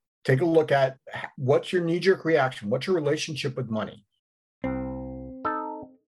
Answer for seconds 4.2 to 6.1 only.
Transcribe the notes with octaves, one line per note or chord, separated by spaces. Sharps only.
C2 C4
D#4 A4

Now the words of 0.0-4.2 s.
take a look at what's your knee jerk reaction? What's your relationship with money?